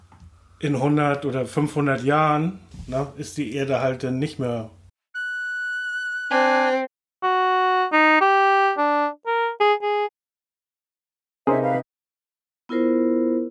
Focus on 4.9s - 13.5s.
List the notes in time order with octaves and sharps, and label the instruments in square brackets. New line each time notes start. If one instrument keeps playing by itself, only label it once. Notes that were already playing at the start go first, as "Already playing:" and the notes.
[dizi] F#6
[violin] C4 [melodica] D4 G#5
[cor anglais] F#4
D#4
G4
D4
A#4
G#4
G#4
[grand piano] C3 D#4 [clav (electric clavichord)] G#4 A#4 C5 [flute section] C#5 E5
[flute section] B4 F5
[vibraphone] B3 E4 F4 A#4 C5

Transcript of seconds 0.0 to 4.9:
in 100 oder 500 Jahren na, ist die Erde halt dann nicht mehr